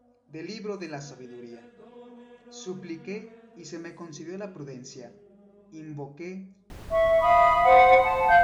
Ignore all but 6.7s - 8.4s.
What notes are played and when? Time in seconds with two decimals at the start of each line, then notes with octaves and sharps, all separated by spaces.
6.91 E5 C#6
7.22 F5 B5 D#6
7.64 C5 F#5
8.04 A5
8.29 F5 G6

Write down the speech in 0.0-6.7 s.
Del libro de la sabiduría. Supliqué y se me concedió la prudencia. Invoqué